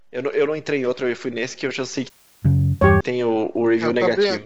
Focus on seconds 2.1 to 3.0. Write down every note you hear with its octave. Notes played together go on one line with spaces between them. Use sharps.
F#2 C#3
E2 G2 G4 C#5